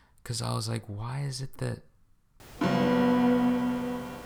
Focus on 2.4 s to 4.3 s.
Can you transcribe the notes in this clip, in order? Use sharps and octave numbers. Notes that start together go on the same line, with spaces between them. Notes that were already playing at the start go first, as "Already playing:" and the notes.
F#1 G2 B3